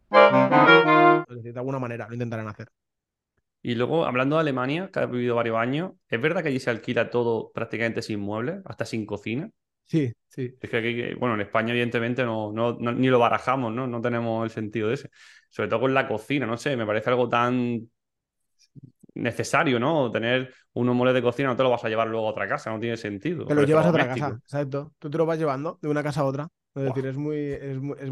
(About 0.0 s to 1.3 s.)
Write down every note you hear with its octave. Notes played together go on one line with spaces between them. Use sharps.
G#3 E4 A#4 C5 D5
C3 G3
D3 E3 B3 C4 D#4
E3 F#3 A#4
D#3 F4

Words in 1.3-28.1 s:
es decir, de alguna manera lo intentarán hacer. Y luego, hablando de Alemania, que ha vivido varios años, ¿es verdad que allí se alquila todo prácticamente sin muebles, hasta sin cocina? Sí, sí. Es que aquí, bueno, en España evidentemente no, no, ni lo barajamos, ¿no? No tenemos el sentido de ese. Sobre todo con la cocina, no sé, me parece algo tan necesario, ¿no? Tener unos moles de cocina, no te lo vas a llevar luego a otra casa, no tiene sentido. Te lo llevas a otra casa, exacto. Tú te lo vas llevando de una casa a otra. Es decir, es muy, es